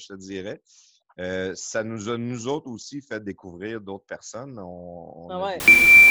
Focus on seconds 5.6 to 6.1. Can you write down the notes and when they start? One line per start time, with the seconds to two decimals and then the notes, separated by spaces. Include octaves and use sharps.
5.68 D7